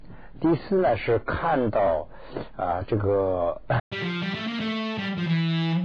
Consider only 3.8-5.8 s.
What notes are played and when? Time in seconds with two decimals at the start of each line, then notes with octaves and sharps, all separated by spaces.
3.92 G3
4.02 F3
4.22 G3
4.34 A3
4.47 A#3
4.60 A3
4.98 G3
5.17 F3
5.27 E3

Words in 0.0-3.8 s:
第四呢是看到啊这个